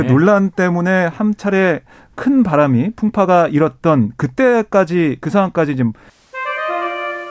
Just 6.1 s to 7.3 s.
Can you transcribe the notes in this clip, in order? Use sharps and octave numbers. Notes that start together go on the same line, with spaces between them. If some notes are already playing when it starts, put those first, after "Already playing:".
C5
D5
D#5
F4
D5